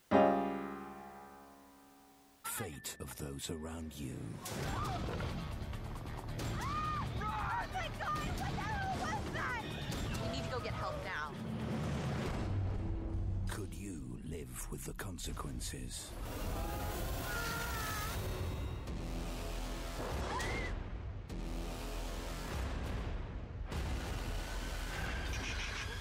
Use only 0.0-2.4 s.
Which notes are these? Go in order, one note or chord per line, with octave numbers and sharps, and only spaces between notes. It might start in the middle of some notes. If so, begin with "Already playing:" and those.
C#2 G3 C#4 G#4 D#5 F5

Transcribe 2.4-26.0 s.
fate of those around you. Oh my god, what was that? We need to go get help now. Could you live with the consequences?